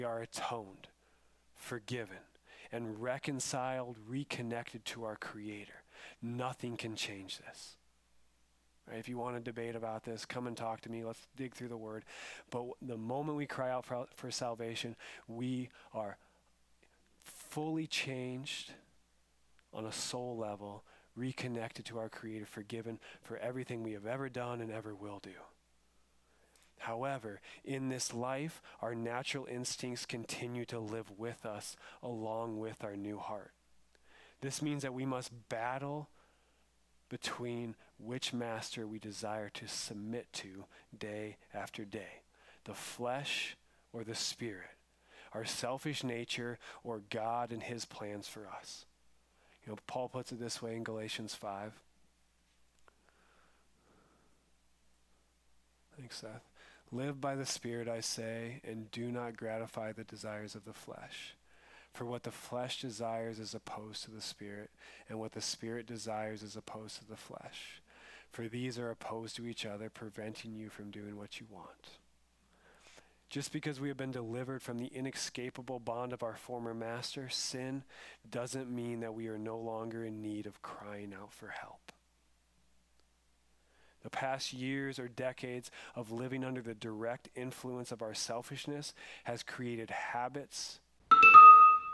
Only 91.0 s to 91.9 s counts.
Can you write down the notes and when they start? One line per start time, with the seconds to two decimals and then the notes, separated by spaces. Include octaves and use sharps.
91.11 E6
91.23 E7
91.34 D#6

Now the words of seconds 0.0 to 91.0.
are atoned, forgiven, and reconciled, reconnected to our Creator. Nothing can change this. Right? If you want to debate about this, come and talk to me. Let's dig through the Word. But the moment we cry out for, for salvation, we are fully changed on a soul level, reconnected to our Creator, forgiven for everything we have ever done and ever will do. However, in this life, our natural instincts continue to live with us along with our new heart. This means that we must battle between which master we desire to submit to day after day the flesh or the spirit, our selfish nature or God and his plans for us. You know, Paul puts it this way in Galatians 5. Thanks, Seth. Live by the Spirit, I say, and do not gratify the desires of the flesh. For what the flesh desires is opposed to the Spirit, and what the Spirit desires is opposed to the flesh. For these are opposed to each other, preventing you from doing what you want. Just because we have been delivered from the inescapable bond of our former master, sin, doesn't mean that we are no longer in need of crying out for help. The past years or decades of living under the direct influence of our selfishness has created habits